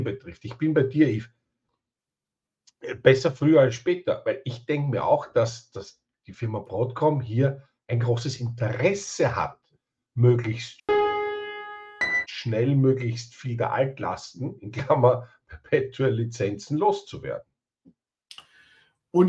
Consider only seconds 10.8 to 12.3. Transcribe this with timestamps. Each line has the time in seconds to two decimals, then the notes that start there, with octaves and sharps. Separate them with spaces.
10.89 G#4
12.01 B6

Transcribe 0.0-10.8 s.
betrifft. Ich bin bei dir, Yves. Äh, besser früher als später, weil ich denke mir auch, dass, dass die Firma Broadcom hier ein großes Interesse hat, möglichst